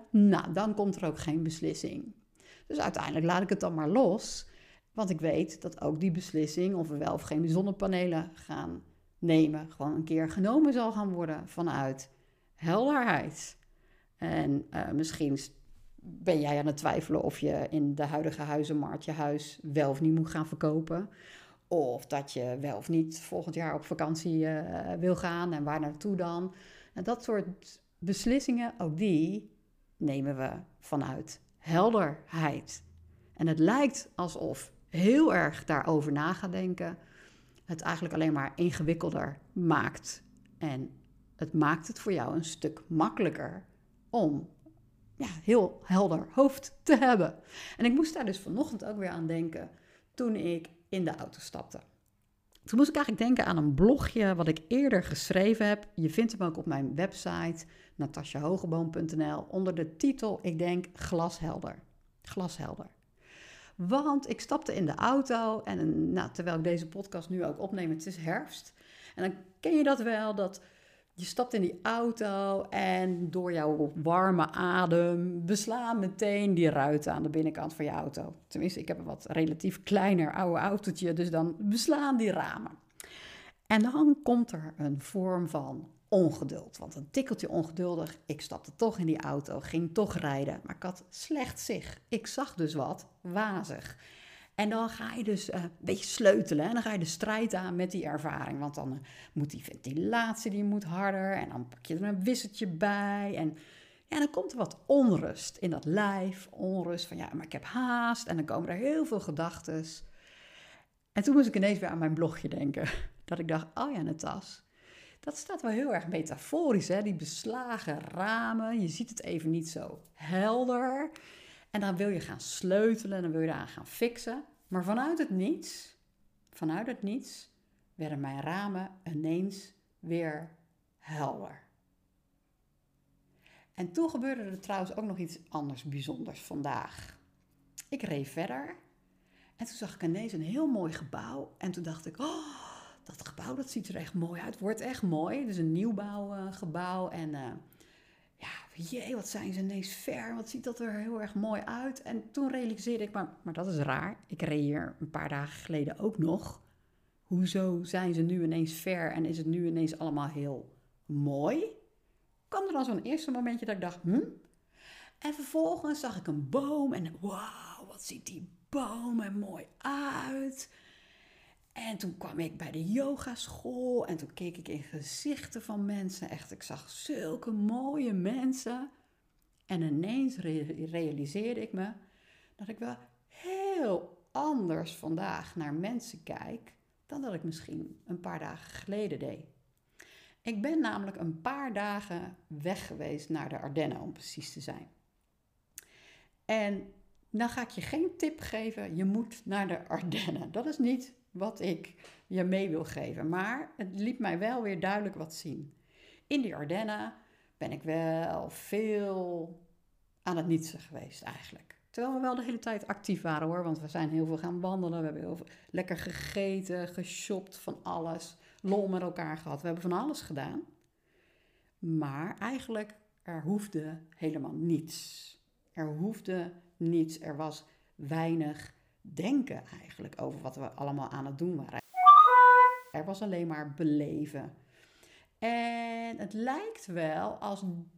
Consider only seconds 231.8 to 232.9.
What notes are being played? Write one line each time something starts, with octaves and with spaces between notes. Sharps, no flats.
F#5
D6
D#6
B4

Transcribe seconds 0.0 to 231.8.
Nou, dan komt er ook geen beslissing. Dus uiteindelijk laat ik het dan maar los. Want ik weet dat ook die beslissing of we wel of geen zonnepanelen gaan nemen, gewoon een keer genomen zal gaan worden vanuit helderheid. En uh, misschien ben jij aan het twijfelen of je in de huidige huizenmarkt je huis wel of niet moet gaan verkopen. Of dat je wel of niet volgend jaar op vakantie uh, wil gaan en waar naartoe dan. En dat soort beslissingen, ook die nemen we vanuit helderheid. En het lijkt alsof heel erg daarover na gaat denken, het eigenlijk alleen maar ingewikkelder maakt. En het maakt het voor jou een stuk makkelijker om ja, heel helder hoofd te hebben. En ik moest daar dus vanochtend ook weer aan denken toen ik in de auto stapte. Toen moest ik eigenlijk denken aan een blogje wat ik eerder geschreven heb. Je vindt hem ook op mijn website natasjahogeboom.nl onder de titel, ik denk, glashelder. Glashelder. Want ik stapte in de auto en nou, terwijl ik deze podcast nu ook opneem, het is herfst. En dan ken je dat wel, dat je stapt in die auto en door jouw warme adem beslaan meteen die ruiten aan de binnenkant van je auto. Tenminste, ik heb een wat relatief kleiner oude autootje, dus dan beslaan die ramen. En dan komt er een vorm van ongeduld. Want een tikkeltje ongeduldig. Ik stapte toch in die auto, ging toch rijden. Maar ik had slecht zicht. Ik zag dus wat wazig. En dan ga je dus uh, een beetje sleutelen. En dan ga je de strijd aan met die ervaring. Want dan uh, moet die ventilatie die moet harder. En dan pak je er een wisseltje bij. En ja, dan komt er wat onrust in dat lijf. Onrust van ja, maar ik heb haast. En dan komen er heel veel gedachten. En toen moest ik ineens weer aan mijn blogje denken. Dat ik dacht, oh ja, Natas, dat staat wel heel erg metaforisch, hè? die beslagen ramen. Je ziet het even niet zo helder. En dan wil je gaan sleutelen en dan wil je eraan gaan fixen. Maar vanuit het niets, vanuit het niets, werden mijn ramen ineens weer helder. En toen gebeurde er trouwens ook nog iets anders bijzonders vandaag. Ik reed verder en toen zag ik ineens een heel mooi gebouw. En toen dacht ik, oh, dat gebouw dat ziet er echt mooi uit. Wordt echt mooi. Is een nieuwbouwgebouw. en uh, ja, jee, wat zijn ze ineens ver. Wat ziet dat er heel erg mooi uit. En toen realiseerde ik, maar, maar dat is raar. Ik reed hier een paar dagen geleden ook nog. Hoezo zijn ze nu ineens ver en is het nu ineens allemaal heel mooi? Kwam er dan zo'n eerste momentje dat ik dacht, hm? En vervolgens zag ik een boom en wauw, wat ziet die boom er mooi uit. En toen kwam ik bij de yogaschool en toen keek ik in gezichten van mensen. Echt, ik zag zulke mooie mensen. En ineens realiseerde ik me dat ik wel heel anders vandaag naar mensen kijk dan dat ik misschien een paar dagen geleden deed. Ik ben namelijk een paar dagen weg geweest naar de Ardennen, om precies te zijn. En dan ga ik je geen tip geven, je moet naar de Ardennen. Dat is niet wat ik je mee wil geven. Maar het liet mij wel weer duidelijk wat zien. In die Ardennen ben ik wel veel aan het nietsen geweest eigenlijk. Terwijl we wel de hele tijd actief waren hoor, want we zijn heel veel gaan wandelen. We hebben heel veel lekker gegeten, geshopt, van alles. Lol met elkaar gehad. We hebben van alles gedaan. Maar eigenlijk, er hoefde helemaal niets. Er hoefde niets. Er was weinig denken eigenlijk over wat we allemaal aan het doen waren.